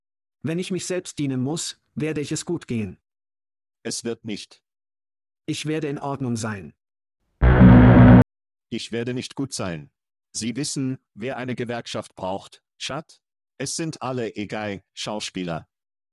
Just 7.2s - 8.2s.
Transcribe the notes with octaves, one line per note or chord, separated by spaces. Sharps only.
B1
A#2 F#3 B3
B1
A#2 F#3 B3